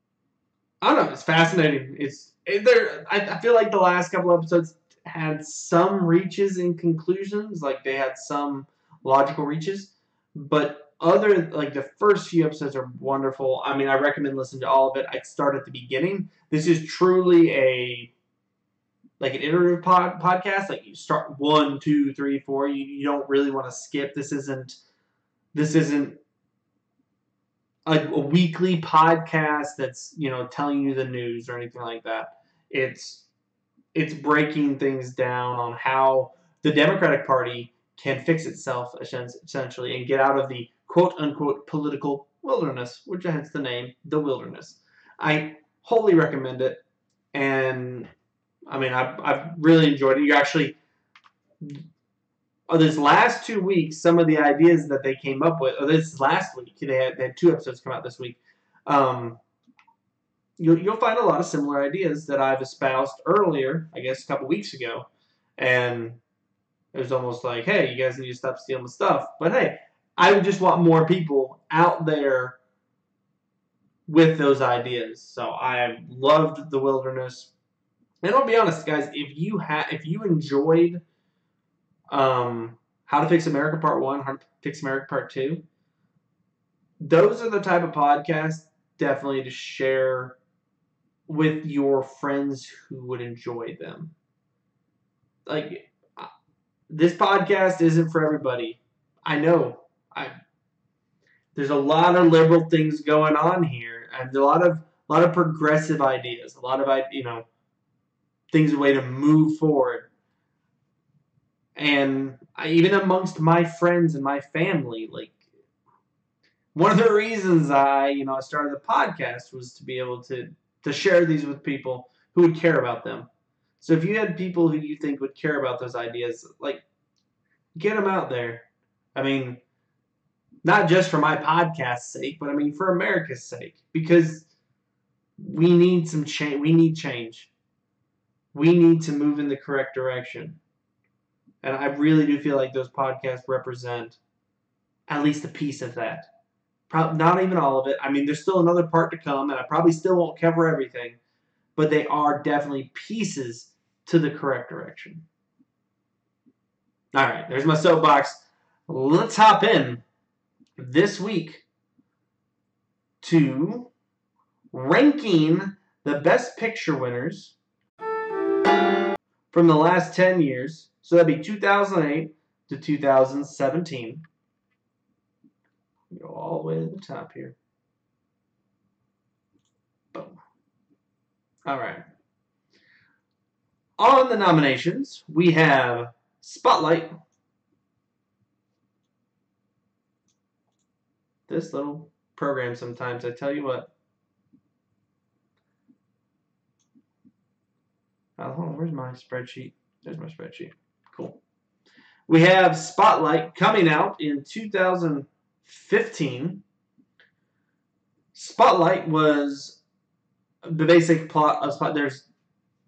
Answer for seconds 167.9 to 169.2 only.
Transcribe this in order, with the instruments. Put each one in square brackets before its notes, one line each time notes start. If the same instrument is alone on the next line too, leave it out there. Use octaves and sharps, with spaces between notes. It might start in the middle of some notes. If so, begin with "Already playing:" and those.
[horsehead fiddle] A4
E4 G4
[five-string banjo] G3 G#3 F4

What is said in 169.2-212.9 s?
from the last 10 years. So that'd be 2008 to 2017. Go all the way to the top here. Boom. All right. On the nominations, we have Spotlight this little program sometimes. I tell you what. Oh, hold on, where's my spreadsheet? There's my spreadsheet. Cool. We have Spotlight coming out in 2015. Spotlight was the basic plot of Spot. There's,